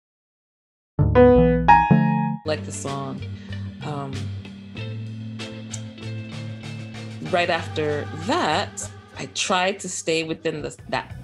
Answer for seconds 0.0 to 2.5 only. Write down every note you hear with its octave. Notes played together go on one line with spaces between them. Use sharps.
D2 G#2 D3
B3
B1 E3
G#5 A#5
D3 F3 A3